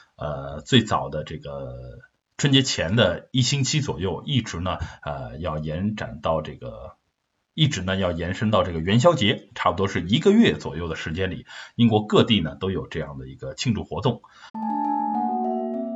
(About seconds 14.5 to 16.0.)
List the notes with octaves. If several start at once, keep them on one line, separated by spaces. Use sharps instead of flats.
A3 A5
G#5
D4 A5
D4 G#5
A3
A#3 F#5
F#4
A#3 E5
A#3
C4 E5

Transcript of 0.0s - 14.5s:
呃最早的这个春节前的一星期左右，一直呢呃要延展到这个，一直呢要延伸到这个元宵节，差不多是一个月左右的时间里，英国各地呢都有这样的一个庆祝活动，